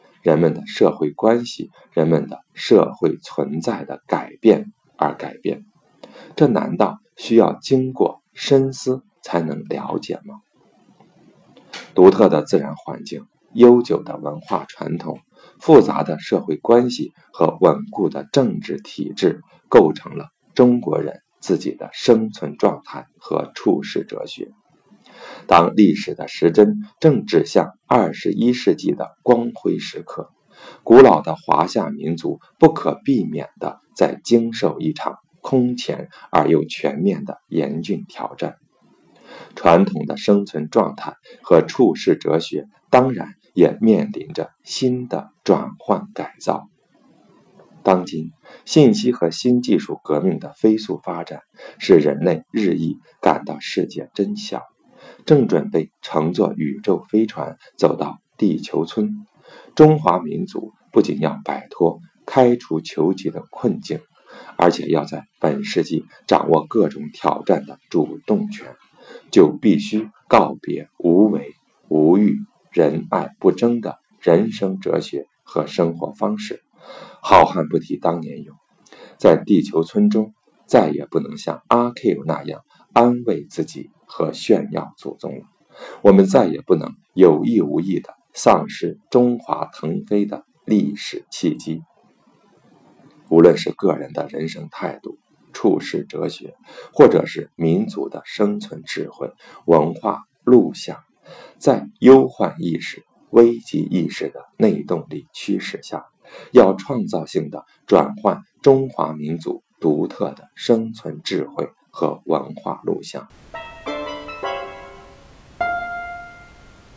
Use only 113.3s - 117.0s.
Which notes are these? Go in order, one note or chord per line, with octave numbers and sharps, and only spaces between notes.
E5 A#5
D4 A4 C5 E5 C6 D6
B5
E6
G4 C5 C#5 E5 F5 B5
F5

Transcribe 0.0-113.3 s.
人们的社会关系、人们的社会存在的改变而改变。这难道需要经过深思？才能了解吗？独特的自然环境、悠久的文化传统、复杂的社会关系和稳固的政治体制，构成了中国人自己的生存状态和处世哲学。当历史的时针正指向二十一世纪的光辉时刻，古老的华夏民族不可避免地在经受一场空前而又全面的严峻挑战。传统的生存状态和处世哲学，当然也面临着新的转换改造。当今信息和新技术革命的飞速发展，使人类日益感到世界真小，正准备乘坐宇宙飞船走到地球村。中华民族不仅要摆脱开除球籍的困境，而且要在本世纪掌握各种挑战的主动权，就必须告别无为无欲、仁爱不争的人生哲学和生活方式。好汉不提当年勇，在地球村中 再也不能像阿 Q 那样 安慰自己和炫耀祖宗了。我们再也不能有意无意的丧失中华腾飞的历史契机。无论是个人的人生态度、处世哲学，或者是民族的生存智慧、文化路向，在忧患意识、危机意识的内动力驱使下。要创造性的转换中华民族独特的生存智慧和文化路向，